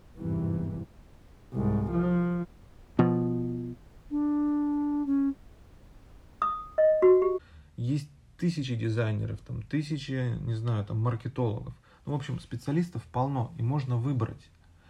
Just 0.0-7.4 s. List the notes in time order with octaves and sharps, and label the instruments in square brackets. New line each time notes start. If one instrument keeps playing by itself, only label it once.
[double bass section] G#1 E2 G2 C3 E3
[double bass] C2 G#2
F3
[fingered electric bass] B2 F3
[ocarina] D4
C#4
[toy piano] D#6
D#5
F#4
G4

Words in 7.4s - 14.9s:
Есть тысячи дизайнеров, там, тысячи, не знаю, там, маркетологов. Ну, в общем, специалистов полно, и можно выбрать.